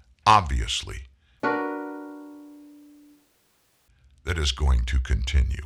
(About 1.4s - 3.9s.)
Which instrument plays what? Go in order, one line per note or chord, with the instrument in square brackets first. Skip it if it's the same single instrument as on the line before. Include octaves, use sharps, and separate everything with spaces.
[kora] D4 F#4 A#4 B4